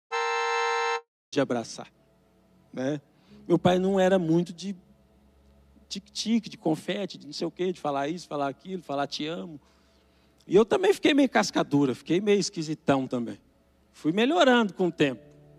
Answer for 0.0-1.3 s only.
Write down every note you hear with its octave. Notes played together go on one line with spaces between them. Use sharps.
A#4 G5 A5 C6 E6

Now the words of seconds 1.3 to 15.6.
de abraçar, né? Meu pai não era muito de tic-tic, de confete, de não sei o quê, de falar isso, falar aquilo, falar te amo. E eu também fiquei meio cascadura, fiquei meio esquisitão também. Fui melhorando com o tempo.